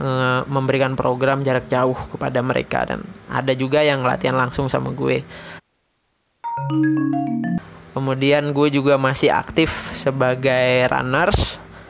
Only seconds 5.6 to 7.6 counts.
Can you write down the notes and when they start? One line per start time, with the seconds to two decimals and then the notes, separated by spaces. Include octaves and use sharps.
6.44 A#5
6.57 C#3
6.70 D#4
6.83 G#6
6.97 C#4
7.13 F5
7.27 A#3
7.44 F3